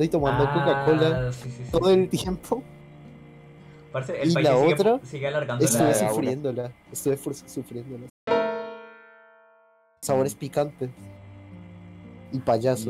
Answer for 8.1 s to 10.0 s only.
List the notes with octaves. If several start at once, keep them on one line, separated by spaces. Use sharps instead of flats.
A3 A#4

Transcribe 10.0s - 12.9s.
Sabores picantes. Y payasos.